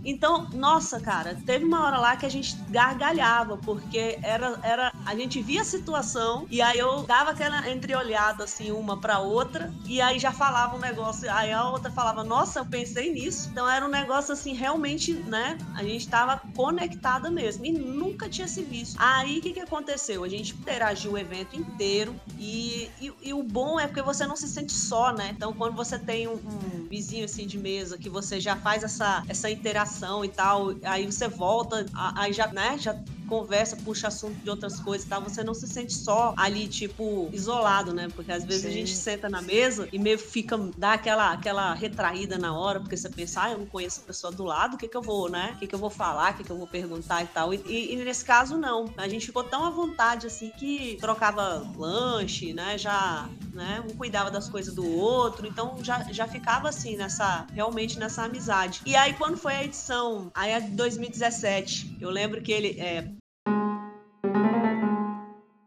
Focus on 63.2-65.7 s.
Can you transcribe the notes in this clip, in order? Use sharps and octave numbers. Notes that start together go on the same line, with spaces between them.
G#3
G3
G#3
A3
A#3
A3
G#3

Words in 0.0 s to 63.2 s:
Então, nossa, cara, teve uma hora lá que a gente gargalhava, porque era, era a gente via a situação e aí eu dava aquela entreolhada assim, uma pra outra, e aí já falava um negócio, aí a outra falava, nossa, eu pensei nisso. Então era um negócio assim, realmente, né? A gente tava conectada mesmo e nunca tinha se visto. Aí o que, que aconteceu? A gente interagiu o evento inteiro e, e, e o bom é porque você não se sente só, né? Então quando você tem um, um vizinho assim de mesa que você já faz essa, essa interação e tal, aí você volta, aí já, né, já conversa, puxa assunto de outras coisas e tal, você não se sente só ali, tipo, isolado, né? Porque às vezes a Sim. gente senta na mesa e meio fica, dá aquela, aquela retraída na hora, porque você pensa, ah, eu não conheço a pessoa do lado, o que que eu vou, né? O que que eu vou falar, o que que eu vou perguntar e tal. E, e- e nesse caso, não. A gente ficou tão à vontade, assim, que trocava lanche, né? Já, né? Um cuidava das coisas do outro, então já, já ficava assim, nessa, realmente nessa amizade. E aí, quando foi a edição, aí a de 2017, eu lembro que ele, é,